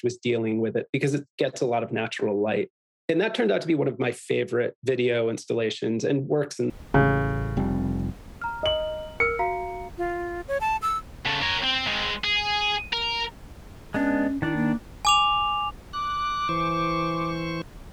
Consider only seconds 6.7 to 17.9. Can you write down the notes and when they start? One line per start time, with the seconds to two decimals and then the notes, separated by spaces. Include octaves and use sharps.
6.94 A1 C#3
7.57 F1 G3 C4
8.42 A#5 F6
8.63 D#5 F#7
9.20 A#4 E6 F6 C#7
9.39 F#4 F5 A#5
9.98 F4
10.48 C#5
10.61 A5
10.82 E6
11.26 C#3 A3
11.43 A#4 C#5
11.64 C4
11.87 G#3 C4
12.24 G#4
12.93 A#4
13.94 G#3 B3 C#4 D4
14.42 D#3 D4 E4 D5
14.56 A#3
15.05 G#5 D6 F7
15.93 D6 F#6
16.49 E3 C5 C#6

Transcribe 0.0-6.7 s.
was dealing with it because it gets a lot of natural light. And that turned out to be one of my favorite video installations and works in